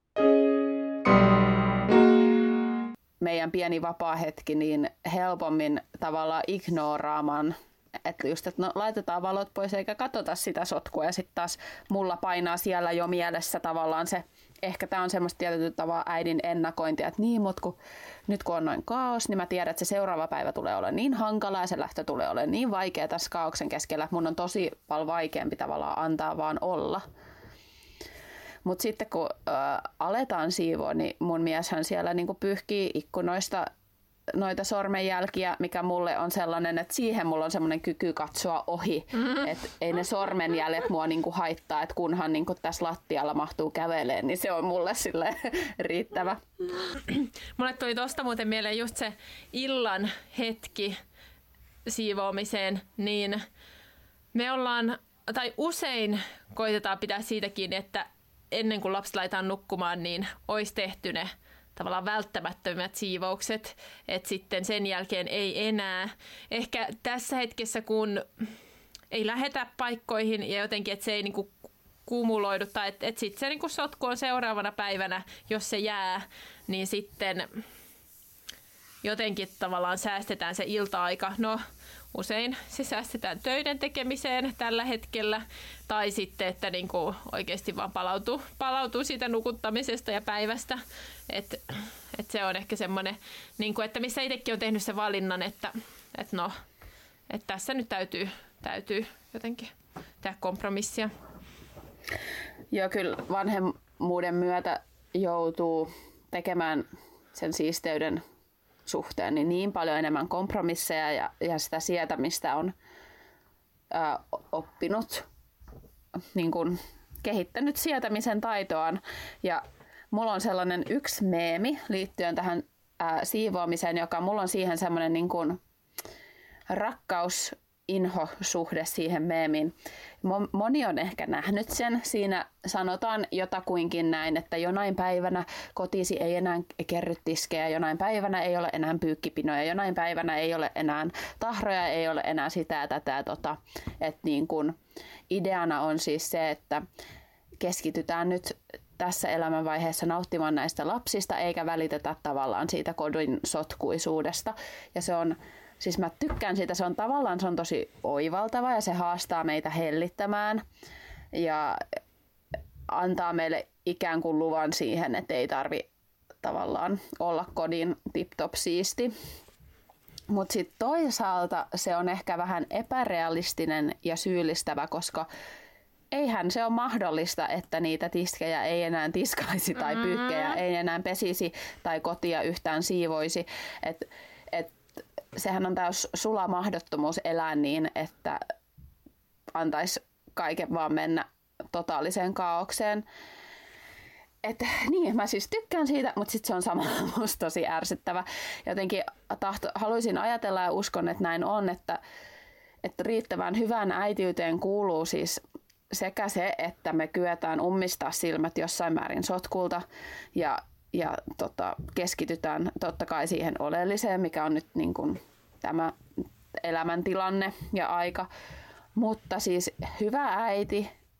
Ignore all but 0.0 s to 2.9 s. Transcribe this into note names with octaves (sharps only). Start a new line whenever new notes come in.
C#4 G#4 D#5
B1 G3 B3 C6 D#6 C#7
G#3 A#3 F#4 A#5